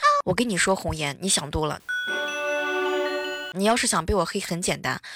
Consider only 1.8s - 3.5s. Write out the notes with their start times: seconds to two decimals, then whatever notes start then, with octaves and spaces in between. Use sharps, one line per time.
1.89 F#6
2.08 D4 F#4 F#6
2.28 E7
2.47 E7
2.67 E7
2.86 F#7
3.06 A#6
3.24 F#7